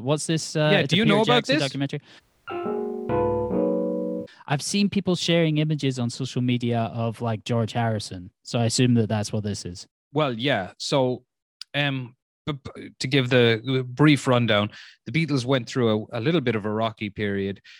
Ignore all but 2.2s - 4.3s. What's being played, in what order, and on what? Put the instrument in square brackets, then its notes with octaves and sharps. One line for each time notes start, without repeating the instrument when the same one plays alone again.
[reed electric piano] F4 G4 G5 E6 F6
G#3 A#3 F#4
C2 G#2 A3 F4 B4 A5
F#3 G#3 A#3 D#4 B4 C#5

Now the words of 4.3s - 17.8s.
I've seen people sharing images on social media of like George Harrison, so I assume that that's what this is. Well, yeah. So, um, to give the brief rundown, the Beatles went through a, a little bit of a rocky period,